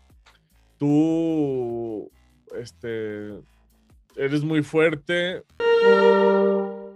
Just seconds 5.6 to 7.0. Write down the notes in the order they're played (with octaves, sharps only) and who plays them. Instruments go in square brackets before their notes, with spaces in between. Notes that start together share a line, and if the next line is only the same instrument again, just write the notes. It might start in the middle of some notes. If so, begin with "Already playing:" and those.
Already playing: [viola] A#4
[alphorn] G3